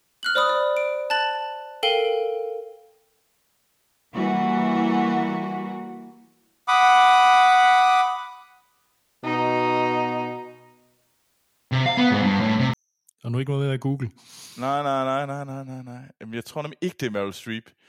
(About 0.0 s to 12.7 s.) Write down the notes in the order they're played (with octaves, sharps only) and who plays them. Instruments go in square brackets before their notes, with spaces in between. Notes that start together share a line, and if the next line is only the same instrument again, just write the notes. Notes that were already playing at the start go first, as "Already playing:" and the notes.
[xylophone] F6 F#6 F#7
C5 D5 B5 D#6 F#6
D5
D7
A5 F#6 A6 F#7
A4 A#4 F5 G5 D#7 G7
[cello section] E3 G3 A#3 F#4
[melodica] F#5 B5 D6 D#6
[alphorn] B2 [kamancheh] D#4
[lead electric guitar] C3
F5
B3
G#2
G2
A2
C3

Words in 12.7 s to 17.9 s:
Og nu ikke noget med at google. Nej, nej, nej, nej, nej, nej, nej. Jamen, jeg tror nemlig ikke, det er Meryl Streep.